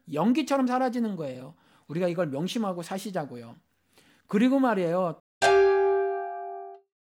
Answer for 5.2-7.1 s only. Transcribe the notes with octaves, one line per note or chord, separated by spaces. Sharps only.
G4 F5 G5 G#5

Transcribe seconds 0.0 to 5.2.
연기처럼 사라지는 거예요. 우리가 이걸 명심하고 사시자고요. 그리고 말이에요.